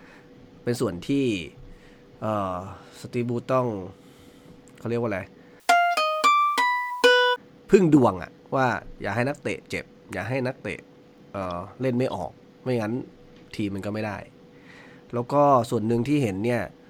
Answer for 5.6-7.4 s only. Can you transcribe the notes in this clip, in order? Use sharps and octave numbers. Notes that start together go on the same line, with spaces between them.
F5
D#5
D6
B5
B4